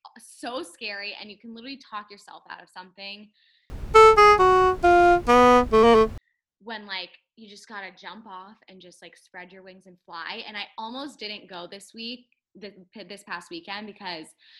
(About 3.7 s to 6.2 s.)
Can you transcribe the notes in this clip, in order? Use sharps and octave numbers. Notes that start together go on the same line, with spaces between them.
A4
G#4
F#4
F4
B3
A3
A#3
A3